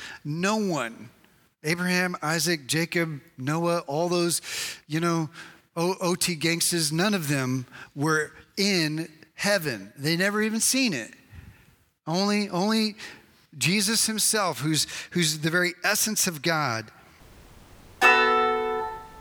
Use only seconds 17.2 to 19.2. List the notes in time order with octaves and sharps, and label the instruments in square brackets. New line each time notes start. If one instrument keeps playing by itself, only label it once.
[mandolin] B3 F#4 A4 E6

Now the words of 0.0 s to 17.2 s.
No one. Abraham, Isaac, Jacob, Noah, all those, you know, OT gangsters, none of them were in heaven. They never even seen it. Only, only Jesus himself, who's, who's the very essence of God,